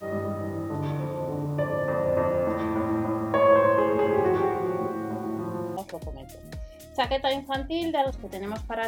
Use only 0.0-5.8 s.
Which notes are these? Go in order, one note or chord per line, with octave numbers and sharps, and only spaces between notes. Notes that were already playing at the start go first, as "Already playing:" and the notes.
Already playing: G2 E3 G3 D#5
G3
E3
D3
F2
D3
F2 D5
F2
F2
A2
A2
A2
A2 C#5
C5
A2
G#4
A2
G#4
G4
F3 F#4
G4
F3
A2
A2
F3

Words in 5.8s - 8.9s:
os lo comento. Chaqueta infantil de los que tenemos para